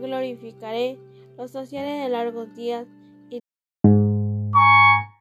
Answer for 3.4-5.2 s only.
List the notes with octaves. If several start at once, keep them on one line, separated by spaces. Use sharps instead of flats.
G#2
G#5 A#5 C#6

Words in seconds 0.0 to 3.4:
glorificaré, lo saciaré de largos días y